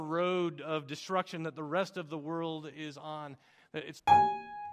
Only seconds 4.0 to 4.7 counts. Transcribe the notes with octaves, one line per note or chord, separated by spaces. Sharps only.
G#5